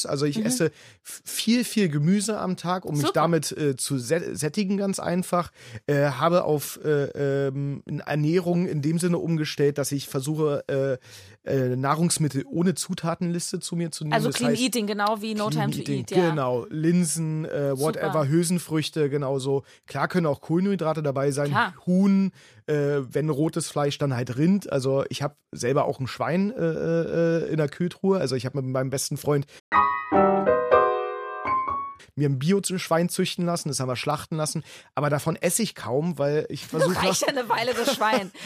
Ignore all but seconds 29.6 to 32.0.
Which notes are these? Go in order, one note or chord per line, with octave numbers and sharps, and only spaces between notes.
B5 C#6 D#6 A#6 B6
D#3 G3 F#4 D5 E6
B4 C5 D#5
F#4 G#4 B4 C5 D#5 D6
C6 C#7
C#6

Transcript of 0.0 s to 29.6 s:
Also ich esse f- viel, viel Gemüse am Tag, um mich Super. damit äh, zu sä- sättigen, ganz einfach. Äh, habe auf äh, ähm, Ernährung in dem Sinne umgestellt, dass ich versuche, äh, äh, Nahrungsmittel ohne Zutatenliste zu mir zu nehmen. Also Das Clean heißt, Eating, genau wie No Time to Eating, Eat, ja. Genau, Linsen, äh, whatever, Super. Hülsenfrüchte, genauso. Klar können auch Kohlenhydrate dabei sein, Klar. Huhn, äh, wenn rotes Fleisch, dann halt Rind. Also ich habe selber auch ein Schwein äh, äh, in der Kühltruhe. Also ich habe mit meinem besten Freund